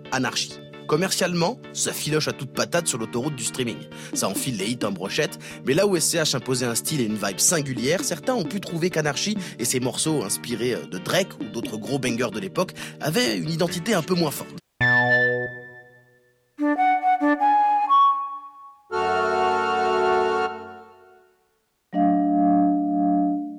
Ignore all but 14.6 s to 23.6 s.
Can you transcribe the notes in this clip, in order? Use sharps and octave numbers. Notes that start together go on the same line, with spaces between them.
B2 A6
D4
F#5
F#5
D4
G#5
C#6
F#2 A3 F#4 A4 F6
F#3 A3 D4 D#5 F5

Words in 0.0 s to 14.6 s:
Anarchy. Commercialement, ça filoche à toute patate sur l'autoroute du streaming. Ça enfile les hits en brochette, mais là où SCH imposait un style et une vibe singulière, certains ont pu trouver qu'Anarchy et ses morceaux inspirés de Drake ou d'autres gros bangers de l'époque avaient une identité un peu moins forte.